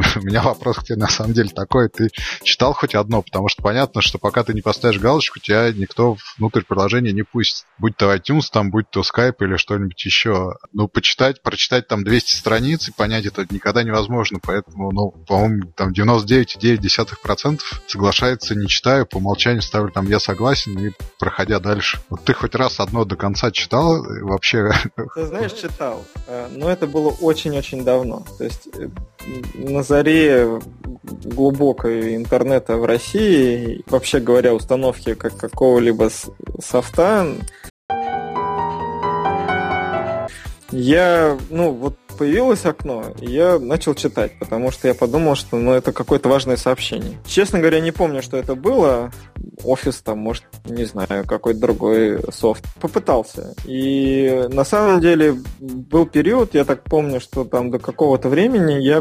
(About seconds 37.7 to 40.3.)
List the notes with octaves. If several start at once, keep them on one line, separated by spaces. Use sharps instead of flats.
A#3 G5
F#5
E2 G5
E2 B5
E2 A#5
A#3 A#5
E2 B5
F#2 G5
F#2 F#5
F#2 F#5
A#2 E5
E5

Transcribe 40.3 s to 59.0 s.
я, ну, вот появилось окно, и я начал читать, потому что я подумал, что ну, это какое-то важное сообщение. Честно говоря, не помню, что это было. Офис там, может, не знаю, какой-то другой софт. Попытался. И на самом деле был период, я так помню, что там до какого-то времени я